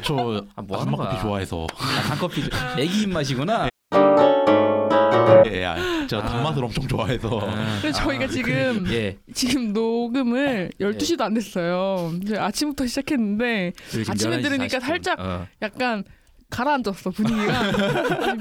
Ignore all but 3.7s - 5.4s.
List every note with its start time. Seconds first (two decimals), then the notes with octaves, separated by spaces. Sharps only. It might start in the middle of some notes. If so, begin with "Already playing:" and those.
3.92 D3 G3 A#3 D#4
4.17 C#4 F#4 A4
4.47 G#2 A3 C#4 D5
4.90 C#4 D#4 E4
5.11 A#2 F#4 C5 F#5
5.26 A2 C#3 E3 F#3